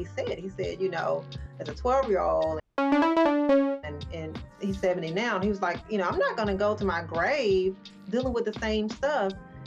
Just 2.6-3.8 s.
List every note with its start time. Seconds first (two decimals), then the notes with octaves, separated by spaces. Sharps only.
2.78 C#4
2.92 D4
3.02 E4
3.17 E4
3.25 D4
3.49 C#4